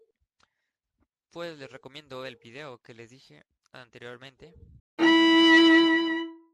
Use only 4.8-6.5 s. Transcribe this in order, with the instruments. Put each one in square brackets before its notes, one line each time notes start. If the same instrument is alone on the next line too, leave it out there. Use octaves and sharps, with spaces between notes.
[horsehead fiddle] E4 B5